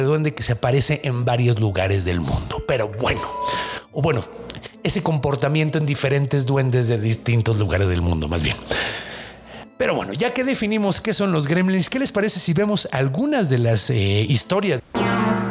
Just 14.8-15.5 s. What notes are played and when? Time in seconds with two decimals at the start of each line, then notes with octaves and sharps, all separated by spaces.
14.95 C2 A#2 G3 A#3
15.18 A3